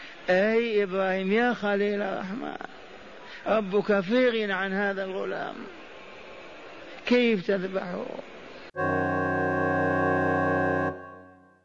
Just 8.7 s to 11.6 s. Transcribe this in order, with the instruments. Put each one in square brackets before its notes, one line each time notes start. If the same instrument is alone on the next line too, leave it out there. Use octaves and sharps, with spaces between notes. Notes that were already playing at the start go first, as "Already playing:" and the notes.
[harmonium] F#2 D#3 F#4 C5 C#5